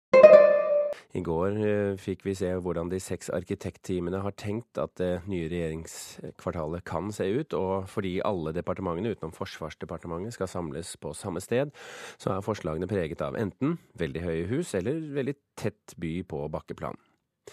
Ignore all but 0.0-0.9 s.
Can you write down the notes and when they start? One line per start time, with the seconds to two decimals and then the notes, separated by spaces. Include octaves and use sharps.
0.13 C5
0.23 D#5
0.33 D5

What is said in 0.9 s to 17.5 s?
I går eh, fikk vi se hvordan de seks arkitektteamene har tenkt at det nye regjeringskvartalet kan se ut, og fordi alle departementene utenom Forsvarsdepartementet skal samles på samme sted, så er forslagene preget av enten veldig høye hus eller veldig tett by på bakkeplan.